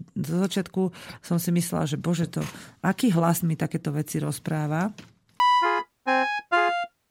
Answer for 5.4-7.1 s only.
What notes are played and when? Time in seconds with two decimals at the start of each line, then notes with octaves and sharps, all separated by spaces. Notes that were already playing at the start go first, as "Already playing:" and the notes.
Already playing: B5
5.62 F4 G#4
6.07 C4 G#5
6.52 F4 G#4 F5